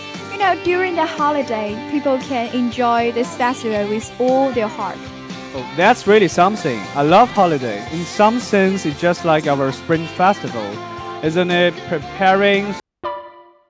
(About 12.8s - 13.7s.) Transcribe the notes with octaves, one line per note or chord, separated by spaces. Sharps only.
F4 D5 B5